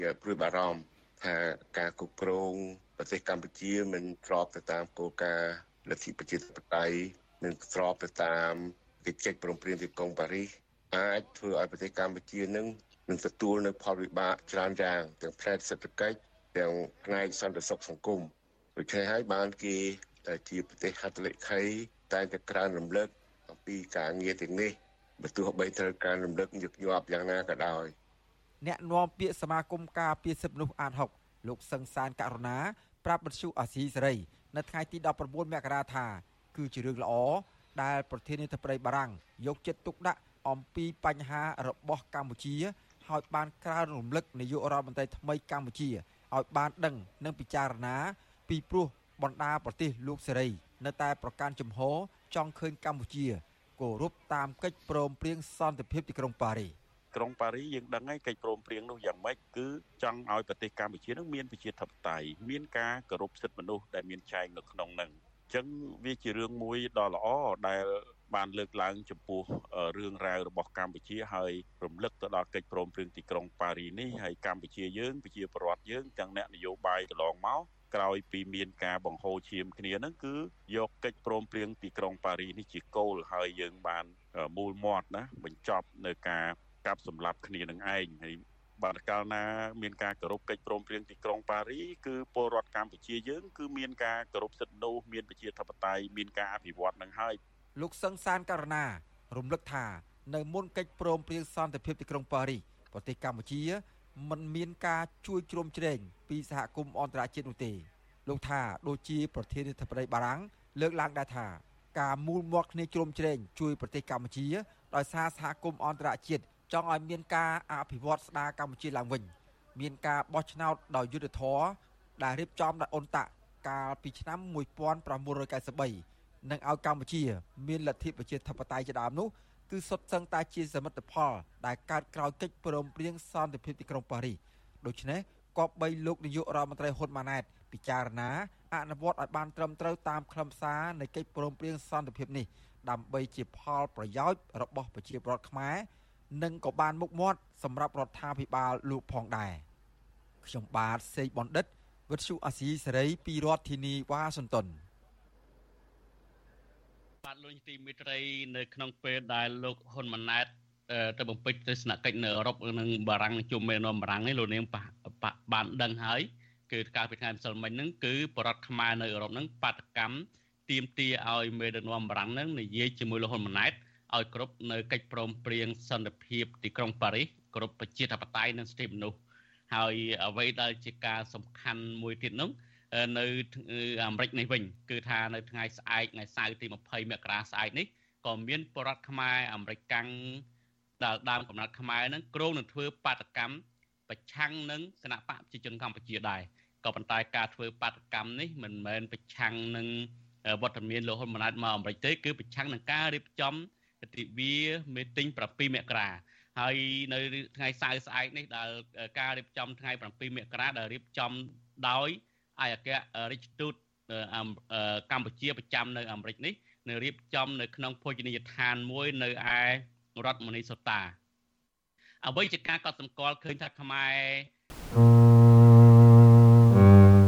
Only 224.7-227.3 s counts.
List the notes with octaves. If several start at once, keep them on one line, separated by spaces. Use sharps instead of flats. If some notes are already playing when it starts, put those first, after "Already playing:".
A#2
G2